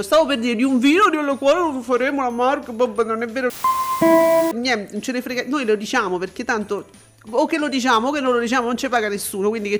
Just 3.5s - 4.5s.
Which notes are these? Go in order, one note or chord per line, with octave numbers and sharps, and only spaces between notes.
C6
E4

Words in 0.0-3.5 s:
Stavo per dire di un vino di quale faremo la marca, Bob, non è vero